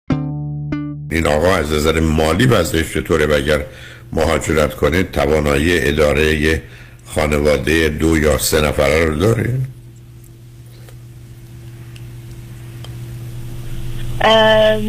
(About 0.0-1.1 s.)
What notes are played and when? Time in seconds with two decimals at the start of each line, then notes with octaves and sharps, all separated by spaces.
0.10 D2 D3 C4
0.72 D4